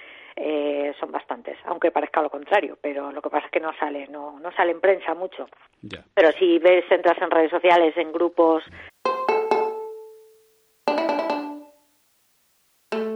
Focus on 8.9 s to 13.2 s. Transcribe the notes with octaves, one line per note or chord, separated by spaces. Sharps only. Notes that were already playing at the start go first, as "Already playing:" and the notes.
C5
A4
A4
D4
E4
D4
E4
D4
A3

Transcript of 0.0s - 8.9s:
eh, son bastantes, aunque parezca lo contrario, pero lo que pasa es que no sale, no, no sale en prensa mucho. Pero si ves, entras en redes sociales, en grupos